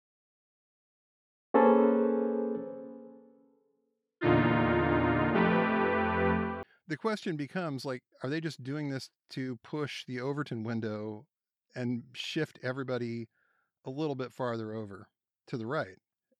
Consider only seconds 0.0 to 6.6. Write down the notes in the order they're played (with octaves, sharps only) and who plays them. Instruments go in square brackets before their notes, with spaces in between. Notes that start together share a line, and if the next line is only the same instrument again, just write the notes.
[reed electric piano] A#3 C#4 G#4 A4 B4 C5
[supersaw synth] E2 A#2 D3 D#4 F4
F2 A3 G4 B4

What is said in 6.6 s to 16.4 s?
the question becomes like, are they just doing this to push the Overton window and shift everybody a little bit farther over to the right,